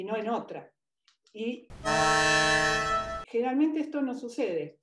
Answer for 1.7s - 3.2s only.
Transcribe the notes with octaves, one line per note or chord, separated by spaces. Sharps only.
D#3 A3 E5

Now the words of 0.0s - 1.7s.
no en otra. Y